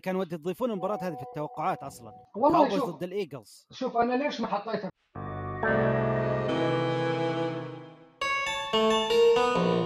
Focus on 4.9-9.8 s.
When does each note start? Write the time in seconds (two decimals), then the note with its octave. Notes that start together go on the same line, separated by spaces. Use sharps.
5.15 G1 F#4 D#5 D6
5.63 C2 G#2 A3 D5 G#6
6.48 C3 D#3 E3
8.22 C#5
8.47 A5
8.73 A3
8.91 A5
9.10 A#4
9.36 B3
9.56 A#1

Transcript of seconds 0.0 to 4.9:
كان ودي تضيفون المباراة هذه في التوقعات أصلا. والله Cowboys شوف ضد ال Eagles. شوف أنا ليش ما حطيتها